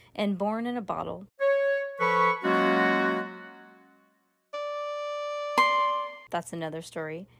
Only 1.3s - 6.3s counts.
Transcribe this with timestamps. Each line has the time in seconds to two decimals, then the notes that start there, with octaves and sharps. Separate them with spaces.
1.40 C#5
2.00 F3 A4 B4 B5 C#6
2.44 F#3 G#3 A#3 C#4 F4 F#4
4.54 D5
5.58 C6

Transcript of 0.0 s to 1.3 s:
and born in a bottle.